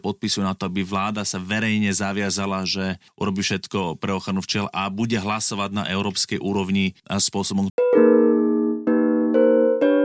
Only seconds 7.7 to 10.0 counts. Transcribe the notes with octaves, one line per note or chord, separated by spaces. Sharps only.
B4
A#3 D#4 G#4 A#4
A#3 D#4 G4 B4
A#4 C5
D4 G4 B4 C#5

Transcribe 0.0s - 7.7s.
podpisujú na to, aby vláda sa verejne zaviazala, že urobí všetko pre ochranu včiel a bude hlasovať na európskej úrovni spôsobom,